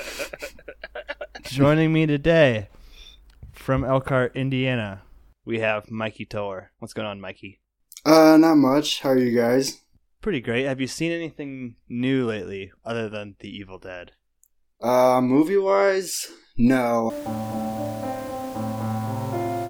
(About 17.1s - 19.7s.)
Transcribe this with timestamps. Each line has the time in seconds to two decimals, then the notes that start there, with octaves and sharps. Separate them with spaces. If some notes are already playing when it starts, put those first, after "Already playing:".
Already playing: D4
17.26 A2
17.52 A2
17.77 D4
18.03 C4
18.29 C4
18.55 A2
18.80 A2
19.06 C3
19.32 F4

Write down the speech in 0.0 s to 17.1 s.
joining me today from Elkhart, Indiana, we have Mikey Toller. What's going on, Mikey? Uh, not much. How are you guys? Pretty great. Have you seen anything new lately other than The Evil Dead? Uh, movie wise, no.